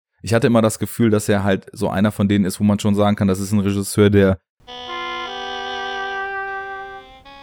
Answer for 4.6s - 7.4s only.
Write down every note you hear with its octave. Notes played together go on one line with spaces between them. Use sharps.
B3
F4
G4
C4
C#4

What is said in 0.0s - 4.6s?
ich hatte immer das Gefühl, dass er halt so einer von denen ist, wo man schon sagen kann, das ist ein Regisseur, der